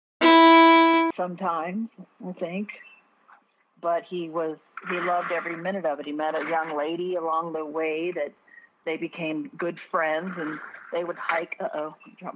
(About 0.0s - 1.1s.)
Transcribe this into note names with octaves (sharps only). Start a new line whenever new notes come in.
E4